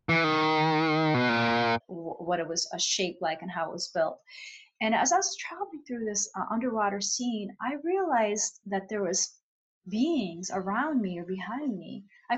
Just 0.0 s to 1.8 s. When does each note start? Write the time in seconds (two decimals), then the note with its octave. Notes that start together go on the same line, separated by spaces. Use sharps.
0.09 E3
0.24 D#3
1.14 B2
1.29 A#2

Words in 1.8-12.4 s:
what it was a shape like and how it was built. And as I was traveling through this uh, underwater scene, I realized that there was beings around me or behind me. I